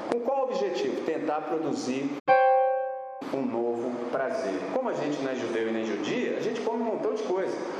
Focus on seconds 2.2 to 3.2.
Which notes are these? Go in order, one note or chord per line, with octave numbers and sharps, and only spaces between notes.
C5 C#5 G5